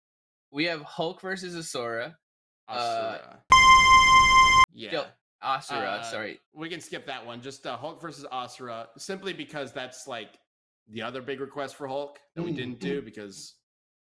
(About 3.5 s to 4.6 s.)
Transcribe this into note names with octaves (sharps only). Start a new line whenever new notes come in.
C6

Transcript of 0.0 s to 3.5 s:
We have Hulk versus Asura. Asura.